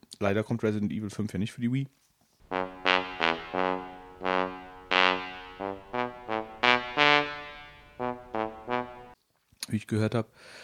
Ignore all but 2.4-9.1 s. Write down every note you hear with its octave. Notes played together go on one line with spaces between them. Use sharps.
F#2
F#2
E2
F#2
F#2
F#2
G2
B2
A2
B2
D3
B2
A2
B2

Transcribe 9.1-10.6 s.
wie ich gehört habe.